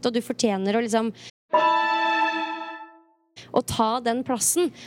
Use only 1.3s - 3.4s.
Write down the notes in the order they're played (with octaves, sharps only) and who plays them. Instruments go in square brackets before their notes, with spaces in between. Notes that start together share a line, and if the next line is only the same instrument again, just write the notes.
[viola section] E4 A5 [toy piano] D#5 B5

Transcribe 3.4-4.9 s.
å ta den plassen.